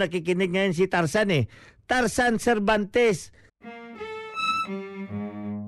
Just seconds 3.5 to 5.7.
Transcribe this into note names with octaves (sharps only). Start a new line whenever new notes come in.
A#3
A4
E6
G3
G#2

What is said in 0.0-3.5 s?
nakikinig ngayon si Tarzan eh. Tarzan Cervantes.